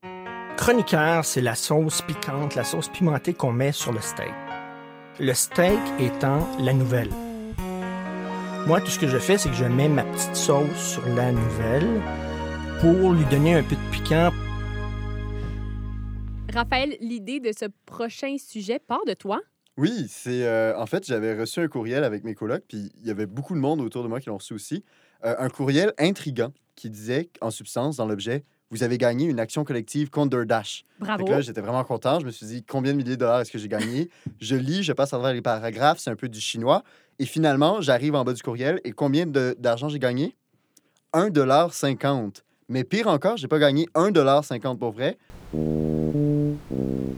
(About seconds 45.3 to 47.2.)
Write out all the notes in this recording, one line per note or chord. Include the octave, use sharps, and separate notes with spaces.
D#2
D3
C2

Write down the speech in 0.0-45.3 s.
Chroniqueur, c'est la sauce piquante, la sauce pimentée qu'on met sur le steak. Le steak étant la nouvelle. Moi, tout ce que je fais, c'est que je mets ma petite sauce sur la nouvelle pour lui donner un peu de piquant. Raphaël, l'idée de ce prochain sujet part de toi? Oui, c'est euh, en fait, j'avais reçu un courriel avec mes colocs, puis il y avait beaucoup de monde autour de moi qui l'ont reçu aussi. Euh, un courriel intrigant qui disait, en substance, dans l'objet, vous avez gagné une action collective contre DoorDash. Bravo. Fait que là, j'étais vraiment content. Je me suis dit, combien de milliers de dollars est-ce que j'ai gagné? je lis, je passe à travers les paragraphes, c'est un peu du chinois. Et finalement, j'arrive en bas du courriel et combien de- d'argent j'ai gagné? 1,50 Mais pire encore, j'ai pas gagné 1,50 pour vrai.